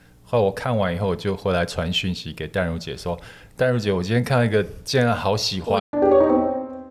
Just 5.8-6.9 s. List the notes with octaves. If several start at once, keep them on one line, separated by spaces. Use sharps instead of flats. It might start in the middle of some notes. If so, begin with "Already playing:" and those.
D4
G4
C#5
D#4
C4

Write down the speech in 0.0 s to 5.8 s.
后来我看完以后，我就回来传讯息给淡如姐说。淡如姐，我今天看到一个，竟然好喜欢、哦。